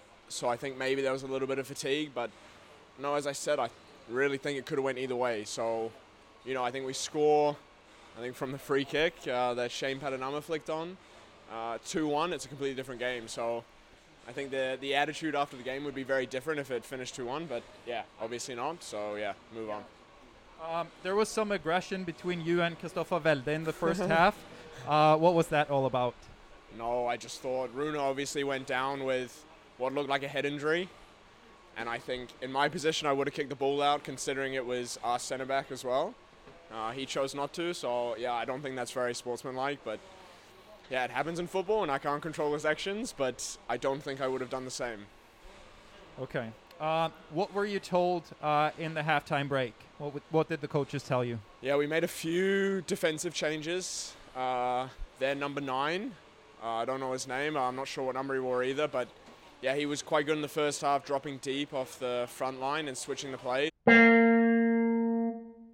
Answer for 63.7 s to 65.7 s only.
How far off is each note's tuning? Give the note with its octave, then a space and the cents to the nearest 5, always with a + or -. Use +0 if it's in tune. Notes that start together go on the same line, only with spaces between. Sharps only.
A#3 -25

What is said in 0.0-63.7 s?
so I think maybe there was a little bit of fatigue, but no, as I said, I really think it could have went either way. So, you know, I think we score. I think from the free kick uh, that Shane Padanama flicked on, uh, two-one. It's a completely different game. So. I think the the attitude after the game would be very different if it finished 2-1, but yeah, obviously not. So yeah, move on. Um, there was some aggression between you and Christopher Velde in the first half. Uh, what was that all about? No, I just thought Runa obviously went down with what looked like a head injury. And I think in my position, I would have kicked the ball out considering it was our centre back as well. Uh, he chose not to, so yeah, I don't think that's very sportsmanlike. But yeah, it happens in football, and I can't control his actions, but I don't think I would have done the same. Okay. Uh, what were you told uh, in the halftime break? What, w- what did the coaches tell you? Yeah, we made a few defensive changes. Uh, their number nine, uh, I don't know his name. I'm not sure what number he wore either, but yeah, he was quite good in the first half, dropping deep off the front line and switching the play.